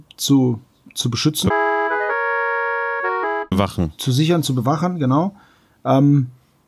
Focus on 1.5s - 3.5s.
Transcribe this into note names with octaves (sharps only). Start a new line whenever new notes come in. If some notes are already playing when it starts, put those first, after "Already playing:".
Already playing: E4 G#4
G#4 B4
D#5
A#4 C#5
F#4 A#4
E4 G#4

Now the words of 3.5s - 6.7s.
Bewachen. Zu sichern, zu bewachen, genau. Ähm,